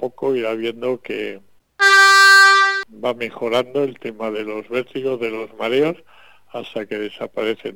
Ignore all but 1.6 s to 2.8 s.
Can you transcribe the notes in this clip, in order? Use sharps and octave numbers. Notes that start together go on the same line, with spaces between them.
G4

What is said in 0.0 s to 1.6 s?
poco irá viendo que